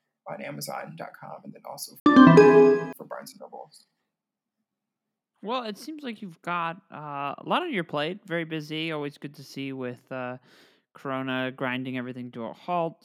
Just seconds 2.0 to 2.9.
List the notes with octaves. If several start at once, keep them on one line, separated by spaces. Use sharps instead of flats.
D4
C4
E3
G#4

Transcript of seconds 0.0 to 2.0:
on Amazon.com and then also